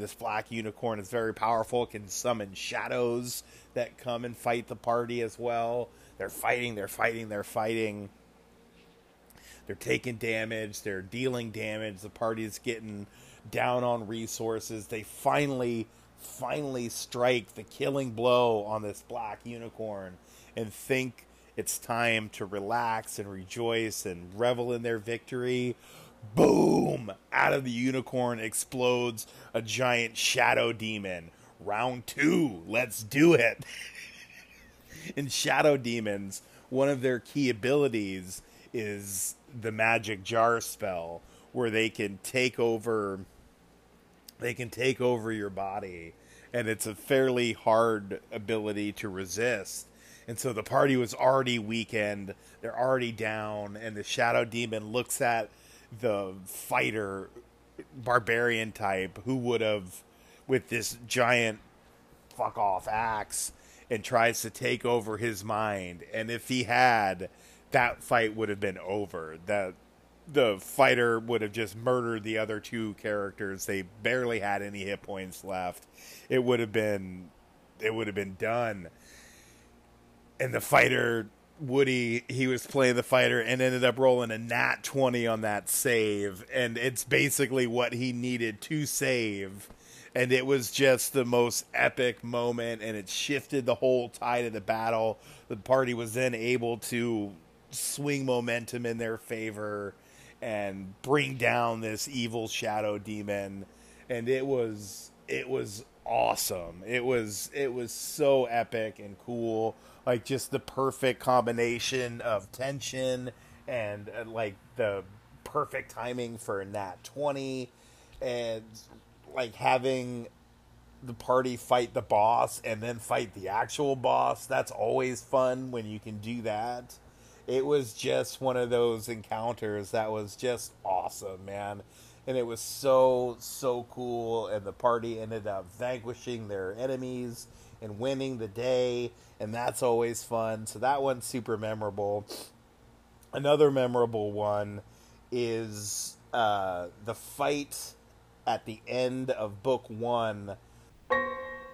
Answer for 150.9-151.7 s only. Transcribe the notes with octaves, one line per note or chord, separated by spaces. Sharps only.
C5 C#6 A#6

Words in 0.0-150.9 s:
This black unicorn is very powerful, can summon shadows that come and fight the party as well. They're fighting, they're fighting, they're fighting. They're taking damage, they're dealing damage. The party's getting down on resources. They finally finally strike the killing blow on this black unicorn and think it's time to relax and rejoice and revel in their victory. Boom! Out of the unicorn explodes a giant shadow demon. Round two, let's do it. in shadow demons, one of their key abilities is the magic jar spell, where they can take over they can take over your body and it's a fairly hard ability to resist. And so the party was already weakened they're already down and the shadow demon looks at the fighter barbarian type who would have with this giant fuck off axe and tries to take over his mind. And if he had that fight would have been over. That the fighter would have just murdered the other two characters. They barely had any hit points left. It would have been it would have been done. And the fighter Woody, he was playing the fighter and ended up rolling a nat 20 on that save and it's basically what he needed to save. And it was just the most epic moment and it shifted the whole tide of the battle. The party was then able to swing momentum in their favor and bring down this evil shadow demon. And it was it was awesome. It was it was so epic and cool. Like just the perfect combination of tension and uh, like the perfect timing for nat 20 and like having the party fight the boss and then fight the actual boss that's always fun when you can do that it was just one of those encounters that was just awesome, man. And it was so, so cool. And the party ended up vanquishing their enemies and winning the day. And that's always fun. So that one's super memorable. Another memorable one is uh, the fight at the end of book one